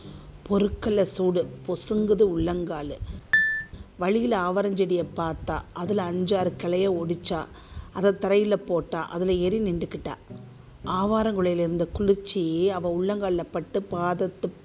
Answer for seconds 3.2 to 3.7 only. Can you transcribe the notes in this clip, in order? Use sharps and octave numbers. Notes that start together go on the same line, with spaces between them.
A6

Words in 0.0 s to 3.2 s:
பொருட்களை சூடு பொசுங்குது உள்ளங்கால்.